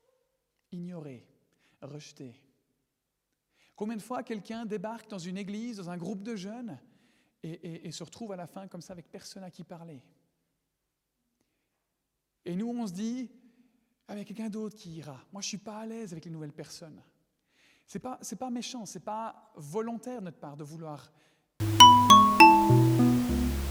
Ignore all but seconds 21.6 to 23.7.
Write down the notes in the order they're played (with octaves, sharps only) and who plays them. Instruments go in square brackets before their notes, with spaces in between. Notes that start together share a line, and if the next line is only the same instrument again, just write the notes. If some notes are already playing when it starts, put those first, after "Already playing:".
Already playing: [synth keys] G#2 E4
[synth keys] B3 [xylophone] B5
[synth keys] G#3 [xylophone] C#6
[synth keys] E4 [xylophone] A5
[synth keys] B2
B3
C#2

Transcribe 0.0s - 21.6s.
ignoré, rejeté? Combien de fois quelqu'un débarque dans une église, dans un groupe de jeunes, et, se retrouve à la fin comme ça avec personne à qui parler Et nous, on se dit, avec quelqu'un d'autre qui ira. Moi, je ne suis pas à l'aise avec les nouvelles personnes. Ce n'est pas, pas méchant, ce n'est pas volontaire de notre part de vouloir